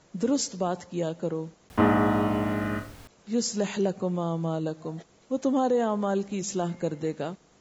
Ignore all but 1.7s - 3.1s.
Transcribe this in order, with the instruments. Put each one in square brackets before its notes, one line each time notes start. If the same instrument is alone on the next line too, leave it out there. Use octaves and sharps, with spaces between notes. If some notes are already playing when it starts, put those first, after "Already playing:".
[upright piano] A#1 G#2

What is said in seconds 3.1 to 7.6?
یصلح لکم اعمالکم وہ تمہارے اعمال کی اصلاح کر دے گا۔